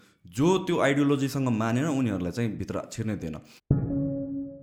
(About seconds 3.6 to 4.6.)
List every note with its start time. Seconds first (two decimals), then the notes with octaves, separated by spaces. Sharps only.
3.70 C#3
3.77 E3
3.83 C#3
3.90 C#4